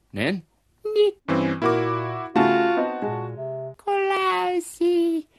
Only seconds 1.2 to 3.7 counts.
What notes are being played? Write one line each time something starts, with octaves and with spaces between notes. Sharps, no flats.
G2 E3 C4 C#4
A#2 A#3 E4 F#4 A#4 D6
C#3 A3 F4 F#4 A5
B3 C4 D#4
A#2 G#3
C3